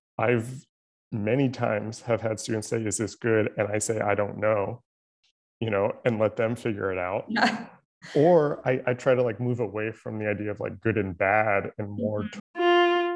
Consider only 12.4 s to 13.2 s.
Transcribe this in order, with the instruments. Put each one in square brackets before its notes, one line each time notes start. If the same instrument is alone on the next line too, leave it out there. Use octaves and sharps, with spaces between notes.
[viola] F4